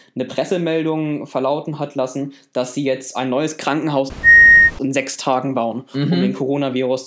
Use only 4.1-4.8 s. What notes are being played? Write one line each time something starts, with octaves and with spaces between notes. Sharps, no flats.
A#6